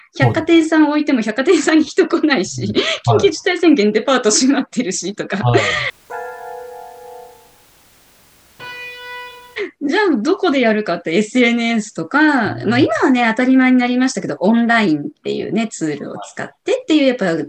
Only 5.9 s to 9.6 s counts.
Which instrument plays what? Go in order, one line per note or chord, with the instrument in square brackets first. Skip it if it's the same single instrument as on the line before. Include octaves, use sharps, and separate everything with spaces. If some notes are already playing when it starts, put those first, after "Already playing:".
[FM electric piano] A#4 B4 F5 F#5 G#5 A5
[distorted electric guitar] B4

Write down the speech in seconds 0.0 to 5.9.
百貨店さん置いても百貨店さんに人来ないし、緊急事態宣言デパート閉まってるし、とか。はい。